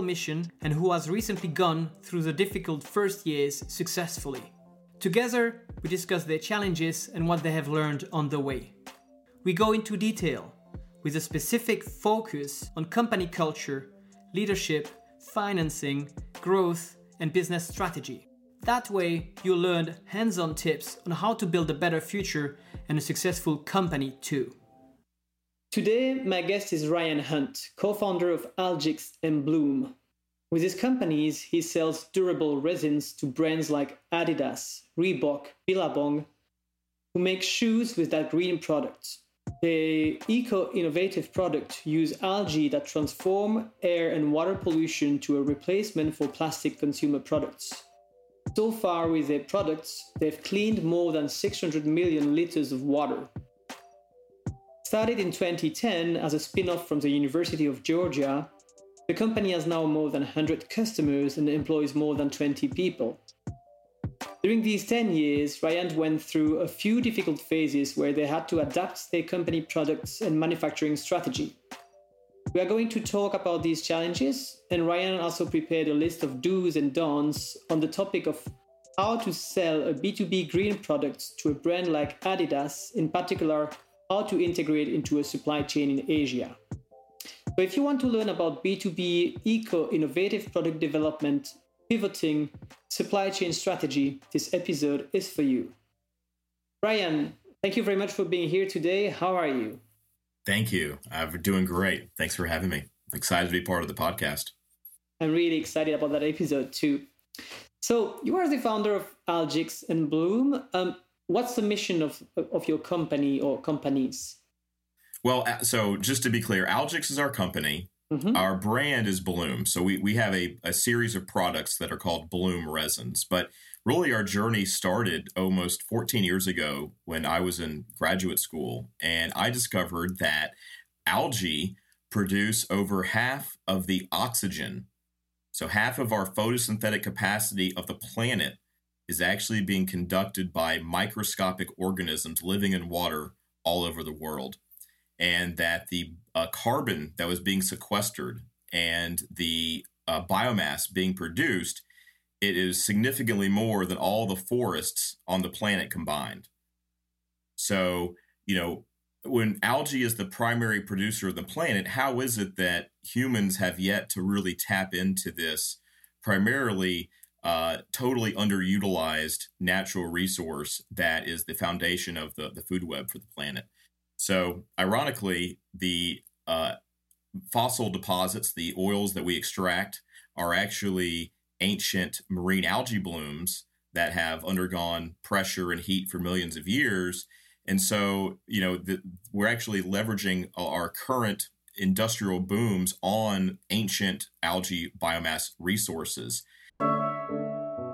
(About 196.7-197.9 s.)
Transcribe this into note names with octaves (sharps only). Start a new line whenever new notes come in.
D3 A3 D4 A4 C#5 E5
D3 A3 D4 A4
B2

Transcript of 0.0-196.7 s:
mission and who has recently gone through the difficult first years successfully. Together, we discuss their challenges and what they have learned on the way. We go into detail with a specific focus on company culture, leadership, financing, growth, and business strategy. That way, you'll learn hands on tips on how to build a better future and a successful company too. Today, my guest is Ryan Hunt, co founder of Algix and Bloom. With his companies, he sells durable resins to brands like Adidas, Reebok, Billabong, who make shoes with that green product. The eco innovative product use algae that transform air and water pollution to a replacement for plastic consumer products. So far, with their products, they've cleaned more than 600 million liters of water. Started in 2010 as a spin off from the University of Georgia, the company has now more than 100 customers and employs more than 20 people. During these 10 years, Ryan went through a few difficult phases where they had to adapt their company products and manufacturing strategy. We are going to talk about these challenges, and Ryan also prepared a list of do's and don'ts on the topic of how to sell a B2B green product to a brand like Adidas, in particular, how to integrate into a supply chain in Asia. So if you want to learn about B2B eco innovative product development, pivoting, supply chain strategy, this episode is for you. Ryan, thank you very much for being here today. How are you? Thank you. I'm doing great. Thanks for having me. excited to be part of the podcast. I'm really excited about that episode too. So, you are the founder of Algix and Bloom. Um, what's the mission of of your company or companies? Well, uh, so just to be clear, Algix is our company. Mm-hmm. Our brand is Bloom. So we, we have a, a series of products that are called Bloom resins. But really, our journey started almost 14 years ago when I was in graduate school. And I discovered that algae produce over half of the oxygen. So half of our photosynthetic capacity of the planet is actually being conducted by microscopic organisms living in water all over the world. And that the uh, carbon that was being sequestered and the uh, biomass being produced, it is significantly more than all the forests on the planet combined. So, you know, when algae is the primary producer of the planet, how is it that humans have yet to really tap into this primarily uh, totally underutilized natural resource that is the foundation of the, the food web for the planet. So, ironically, the uh, fossil deposits, the oils that we extract, are actually ancient marine algae blooms that have undergone pressure and heat for millions of years. And so, you know, the, we're actually leveraging our current industrial booms on ancient algae biomass resources.